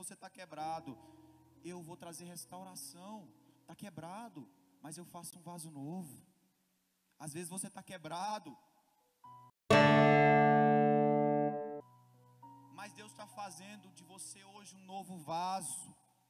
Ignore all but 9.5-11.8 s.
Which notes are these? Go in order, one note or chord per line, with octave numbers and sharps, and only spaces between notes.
D3 A3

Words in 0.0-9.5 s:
você está quebrado. Eu vou trazer restauração. Está quebrado, mas eu faço um vaso novo. Às vezes você está quebrado,